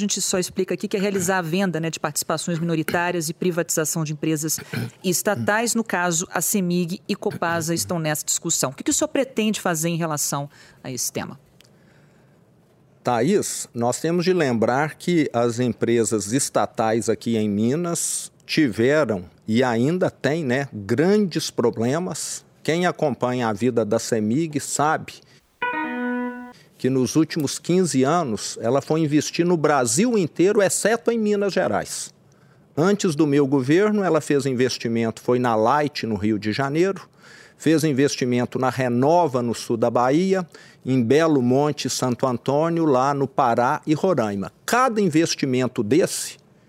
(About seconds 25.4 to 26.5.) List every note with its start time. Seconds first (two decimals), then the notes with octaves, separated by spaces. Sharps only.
25.62 B4
25.73 D#4
25.84 B3